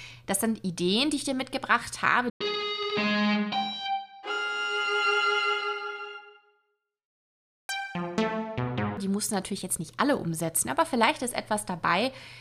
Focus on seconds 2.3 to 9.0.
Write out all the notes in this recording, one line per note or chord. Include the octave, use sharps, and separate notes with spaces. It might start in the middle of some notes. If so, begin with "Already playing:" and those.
G#4
G#3
G5
G#4 F6
G5
F3
A3
B2
G#2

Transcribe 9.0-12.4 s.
Die musst du natürlich jetzt nicht alle umsetzen, aber vielleicht ist etwas dabei,